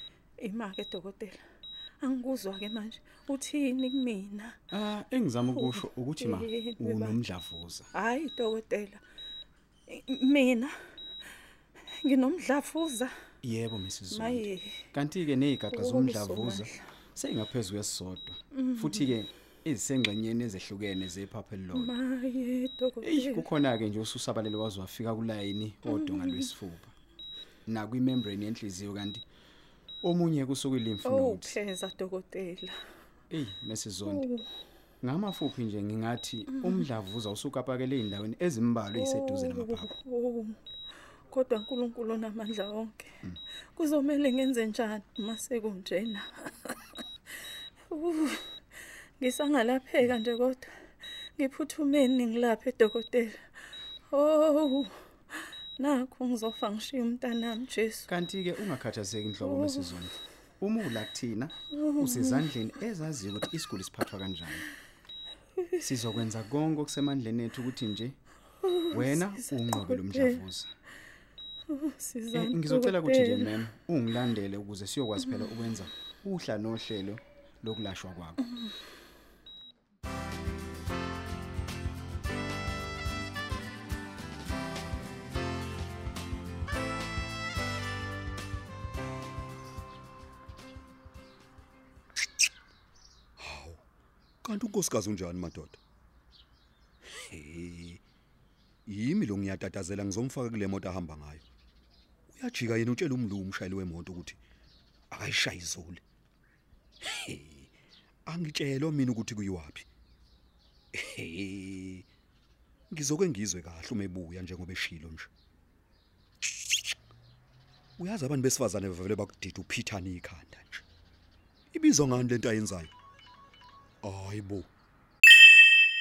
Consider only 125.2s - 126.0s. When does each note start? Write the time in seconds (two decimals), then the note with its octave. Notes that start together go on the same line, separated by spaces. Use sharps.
125.24 E7
125.27 A#6
125.30 G7